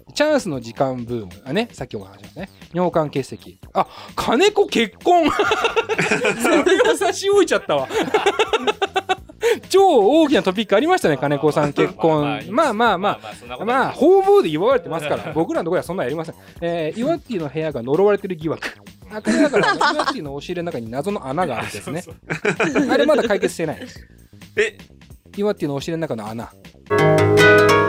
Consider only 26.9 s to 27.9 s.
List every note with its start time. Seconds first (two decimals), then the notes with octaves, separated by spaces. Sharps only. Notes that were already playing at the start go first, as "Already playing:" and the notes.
Already playing: G#2 F#3 C#5 E5
26.98 D#3
27.18 G#2
27.37 E3 B4 D#5
27.58 E4
27.69 A#4 C#5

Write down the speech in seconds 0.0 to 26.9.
チャンスの時間ブーム。あね、さっきお話しましたね。尿管結石。あ、金子結婚それが差し置いちゃったわ。超大きなトピックありましたね、金子さん結婚。まあまあまあ、まあ、方々で祝われてますから、僕らのところはそんなのやりません。えー、イワッティの部屋が呪われてる疑惑。あ、これだから、イワッティの押し入れの中に謎の穴があるんですね。あれまだ解決してない。え、イワッティの押し入れの中の穴。